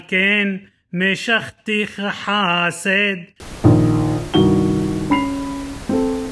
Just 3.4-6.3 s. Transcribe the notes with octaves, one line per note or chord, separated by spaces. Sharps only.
A#1 D#3
C2 G2 D#3 F#4 G7
C#4 B5 C7 F7
C4 A4